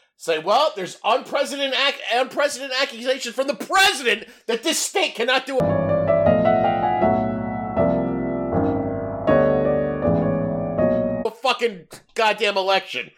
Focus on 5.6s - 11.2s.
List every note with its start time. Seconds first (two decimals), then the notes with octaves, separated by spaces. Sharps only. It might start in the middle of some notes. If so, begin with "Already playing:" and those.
Already playing: G#1 G2 E3 D5
5.69 C#5
5.89 D5
6.07 D5 E5
6.26 B1 A2 F3 A3 D#5 F5
6.45 E5 F#5
6.64 F5 G5
6.83 F#5 G#5
7.01 B1 A2 F#3 E5 F#5
7.76 C2 C3 F3 A#3 D5 E5
8.52 G#1 F#2 D#3
9.27 D2 D3 G3 B3 C#5 D#5
9.65 D5
10.02 A1 G#2 E3 G#3 B3 D5
10.22 C#5
10.78 B1 A#2 F#3 C#5 D#5